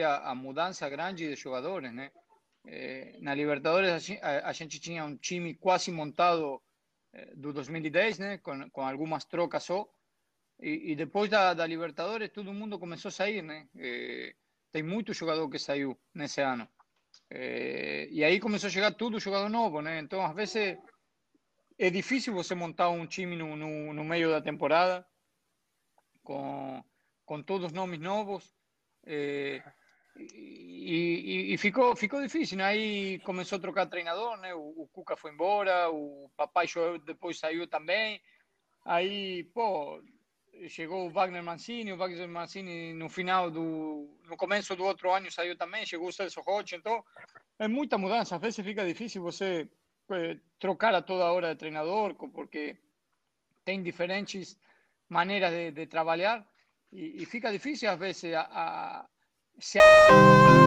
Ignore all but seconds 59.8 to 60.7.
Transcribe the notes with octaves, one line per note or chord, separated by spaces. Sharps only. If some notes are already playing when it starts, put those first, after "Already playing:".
Already playing: D#5
C3 D#3 G3 D#4 G4 C5
D#3 C4 F4